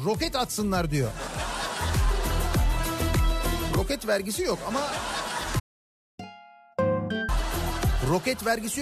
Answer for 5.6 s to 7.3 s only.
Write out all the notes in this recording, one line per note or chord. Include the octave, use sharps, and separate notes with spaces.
F5 G#5
D#2 G#2 F3 C5
A3 G4 G6